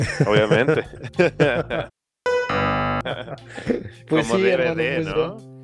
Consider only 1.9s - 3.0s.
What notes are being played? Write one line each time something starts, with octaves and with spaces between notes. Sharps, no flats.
B4
G1